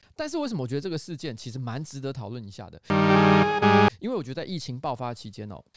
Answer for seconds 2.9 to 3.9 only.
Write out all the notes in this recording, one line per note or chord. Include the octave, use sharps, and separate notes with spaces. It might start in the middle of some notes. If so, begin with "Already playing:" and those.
Already playing: G2 D#3 G3
G4
G#4
G#2 G3 G#4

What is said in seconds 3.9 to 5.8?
因为我觉得在疫情爆发期间哦，